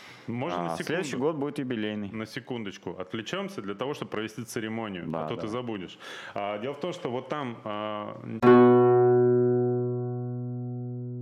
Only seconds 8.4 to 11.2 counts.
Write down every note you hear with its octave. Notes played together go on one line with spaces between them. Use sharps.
B2 F#4